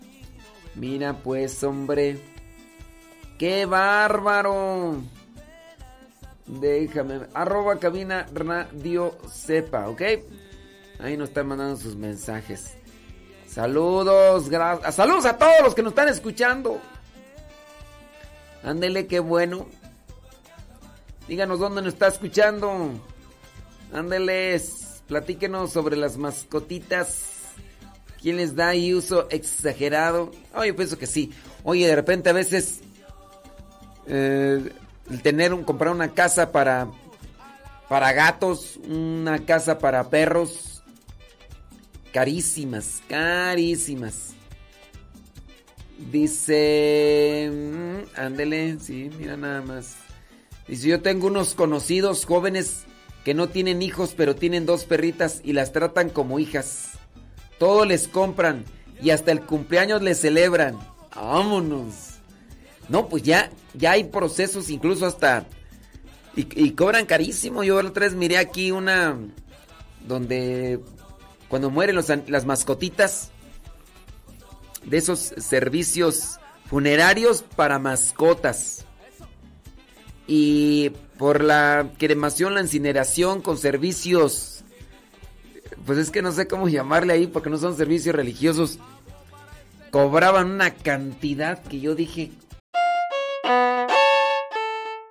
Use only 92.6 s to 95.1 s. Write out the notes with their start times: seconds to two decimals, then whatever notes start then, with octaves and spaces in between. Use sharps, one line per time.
92.74 F5
93.11 C#5
93.44 B3
93.88 C#5 A5
94.52 A4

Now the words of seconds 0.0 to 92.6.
Mira pues, hombre. ¡Qué bárbaro! Déjame. Arroba cabina radio sepa, ¿ok? Ahí nos están mandando sus mensajes. Saludos, gracias. Saludos a todos los que nos están escuchando. Ándele, qué bueno. Díganos dónde nos está escuchando. Ándeles, platíquenos sobre las mascotitas. ¿Quién les da ahí uso exagerado? Oh, yo pienso que sí. Oye, de repente a veces eh, tener un, comprar una casa para para gatos, una casa para perros, carísimas, carísimas. Dice, mm, ándele, sí, mira nada más. Dice, yo tengo unos conocidos jóvenes que no tienen hijos, pero tienen dos perritas y las tratan como hijas. Todo les compran y hasta el cumpleaños les celebran. Vámonos. No, pues ya, ya hay procesos, incluso hasta. Y, cobran carísimo. Yo otra vez miré aquí una. Donde. Cuando mueren los las mascotitas. De esos servicios funerarios para mascotas. Y por la cremación, la incineración con servicios. Pues es que no sé cómo llamarle ahí porque no son servicios religiosos. Cobraban una cantidad que yo dije,